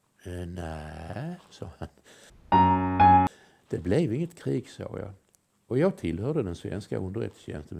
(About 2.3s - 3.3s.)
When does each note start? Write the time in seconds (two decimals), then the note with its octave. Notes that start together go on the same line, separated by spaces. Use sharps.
2.52 F#2 A#5
3.00 F#2 G#5